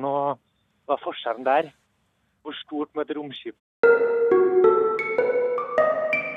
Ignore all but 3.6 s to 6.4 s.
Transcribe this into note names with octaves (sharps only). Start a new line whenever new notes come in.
A#4
F#4
A4
C#7
B4
D6
D#5
D7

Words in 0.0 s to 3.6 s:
noe Hva er forskjellen der? Hvor stort må et romskip